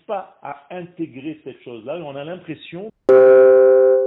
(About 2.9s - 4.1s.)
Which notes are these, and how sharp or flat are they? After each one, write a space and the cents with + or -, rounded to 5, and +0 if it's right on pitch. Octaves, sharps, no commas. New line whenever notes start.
G4 +0 C5 -15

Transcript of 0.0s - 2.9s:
pas à intégrer cette chose-là, on a l'impression